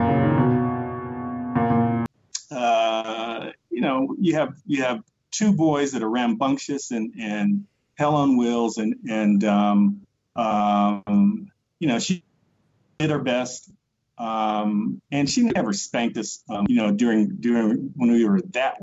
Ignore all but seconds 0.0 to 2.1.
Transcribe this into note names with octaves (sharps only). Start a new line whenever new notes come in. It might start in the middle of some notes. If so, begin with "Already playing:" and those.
Already playing: F#2 A#2
C#3
D#3
B2
A#2
A#2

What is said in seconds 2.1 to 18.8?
uh, you know, you have you have two boys that are rambunctious and and hell on wheels, and and um, um, you know, she did her best. Um, and she never spanked us, um, you know, during during when we were that